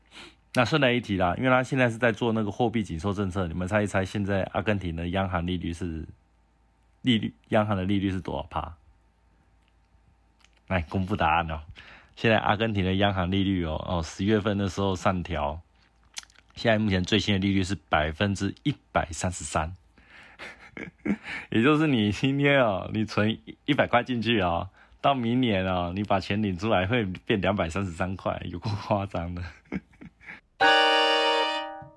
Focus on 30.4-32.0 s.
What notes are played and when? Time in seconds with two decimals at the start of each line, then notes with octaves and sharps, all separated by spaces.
30.61 D#4 A#4 C#5 D5 G5 F#6 G#6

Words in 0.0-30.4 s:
那顺带一提啦，因为他现在是在做那个货币紧缩政策，你们猜一猜，现在阿根廷的央行利率是利率央行的利率是多少趴？来公布答案哦。现在阿根廷的央行利率哦哦，十月份的时候上调，现在目前最新的利率是百分之一百三十三，也就是你今天哦，你存一百块进去哦，到明年哦，你把钱领出来会变两百三十三块，有够夸张的。